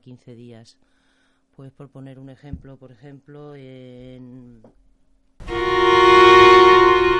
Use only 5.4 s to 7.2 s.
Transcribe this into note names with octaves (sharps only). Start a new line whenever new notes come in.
F4 F#4 A#4